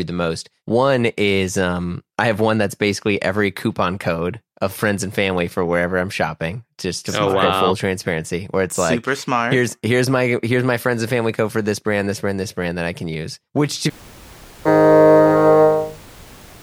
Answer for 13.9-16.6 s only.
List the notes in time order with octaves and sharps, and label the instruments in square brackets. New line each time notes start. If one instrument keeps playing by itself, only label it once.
[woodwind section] G#2 D#3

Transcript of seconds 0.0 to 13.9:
the most. One is um, I have one that's basically every coupon code of friends and family for wherever I'm shopping, just to Oh, for wow. full transparency. Where it's like super smart. here's here's my here's my friends and family code for this brand, this brand, this brand that I can use. Which, to